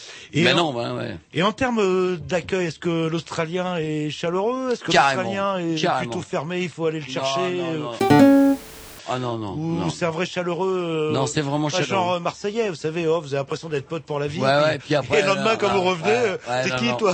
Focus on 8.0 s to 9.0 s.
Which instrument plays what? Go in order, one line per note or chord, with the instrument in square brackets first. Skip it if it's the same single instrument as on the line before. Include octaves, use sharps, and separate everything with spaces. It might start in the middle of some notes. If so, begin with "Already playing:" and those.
[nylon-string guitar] G4
D3
C#4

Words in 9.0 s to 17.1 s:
Ah non, non. Ou c'est un vrai chaleureux euh, Non, c'est vraiment chaleureux. genre euh, marseillais, vous savez, oh, vous avez l'impression d'être pote pour la vie. Ouais, ouais, puis après, et le lendemain, quand vous revenez, ouais, ouais, non, qui toi